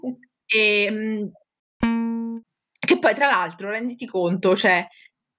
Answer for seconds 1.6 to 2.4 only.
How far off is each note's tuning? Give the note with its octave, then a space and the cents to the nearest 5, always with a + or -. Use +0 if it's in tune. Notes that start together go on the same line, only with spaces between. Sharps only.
A#3 -25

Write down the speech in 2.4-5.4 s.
che poi, tra l'altro, renditi conto, cioè,